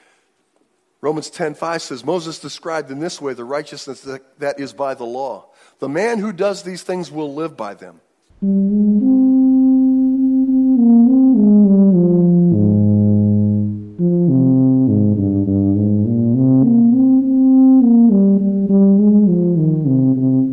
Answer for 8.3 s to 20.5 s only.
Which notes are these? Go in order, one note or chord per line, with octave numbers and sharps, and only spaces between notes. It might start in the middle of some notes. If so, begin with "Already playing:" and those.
G3
G#3
C4
C4
C4
A#3
C4
G#3
G3
F3
G#2
F3
C3
G#2
G2
G2
G#2
A#2
C3
A#3
C4
C4
A#3
G3
G3
G3
G#3
F3
D#3
C3
C3